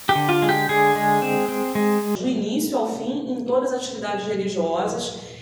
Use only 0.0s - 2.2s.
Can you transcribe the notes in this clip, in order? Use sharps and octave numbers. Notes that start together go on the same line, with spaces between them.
G4
D3
F4
G#3
G4
D3 G#4
G#3
C4
C4
G#3